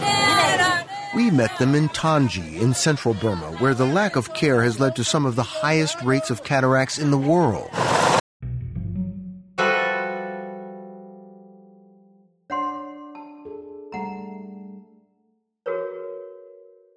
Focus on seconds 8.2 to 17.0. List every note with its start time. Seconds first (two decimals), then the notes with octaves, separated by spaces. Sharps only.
8.42 B1
8.61 F1
8.75 G1 F3
8.95 F#3
9.58 F3 G3 F#4 A4 B4 E5
12.50 D4 C#5 D5 F#5 C6
13.15 A5
13.45 G#4 A4
13.92 G3 A3 A4 F#5 A#5
15.66 F#4 G#4 A#4 B4 C#5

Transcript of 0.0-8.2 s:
We met them in Tanji, in central Burma, where the lack of care has led to some of the highest rates of cataracts in the world.